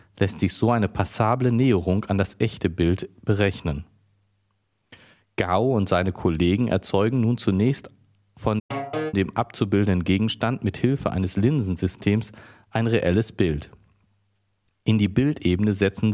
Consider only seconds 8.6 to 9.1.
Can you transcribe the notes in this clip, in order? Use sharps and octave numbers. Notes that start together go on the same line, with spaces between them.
C#3
D#3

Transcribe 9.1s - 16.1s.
dem abzubildenden Gegenstand mit Hilfe eines Linsensystems ein reelles Bild. In die Bildebene setzen